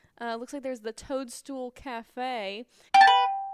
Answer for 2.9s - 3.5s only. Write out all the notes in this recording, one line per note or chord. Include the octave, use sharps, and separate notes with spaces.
G4
A5
B4